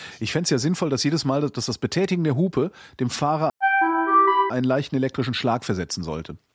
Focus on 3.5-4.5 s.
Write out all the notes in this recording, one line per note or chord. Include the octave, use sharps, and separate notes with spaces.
G5
E4
G4
B5